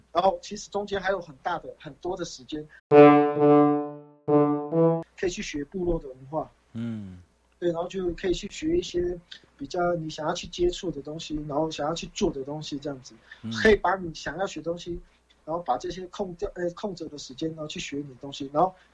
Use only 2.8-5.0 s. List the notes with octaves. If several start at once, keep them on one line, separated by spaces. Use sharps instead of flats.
D3
D3
D3
E3